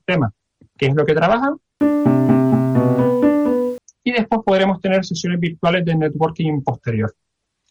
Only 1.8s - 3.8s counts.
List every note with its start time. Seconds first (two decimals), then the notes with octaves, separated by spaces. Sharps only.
1.81 D4
2.05 C3
2.29 C3
2.52 C3
2.75 B2
2.98 B3
3.22 D4
3.45 B3